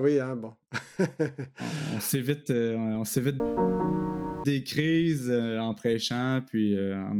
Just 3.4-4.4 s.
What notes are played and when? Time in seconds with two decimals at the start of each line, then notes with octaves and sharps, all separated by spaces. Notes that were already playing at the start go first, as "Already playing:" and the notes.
Already playing: A#3 D4
3.57 F#3 A#3
3.80 D#3 F#3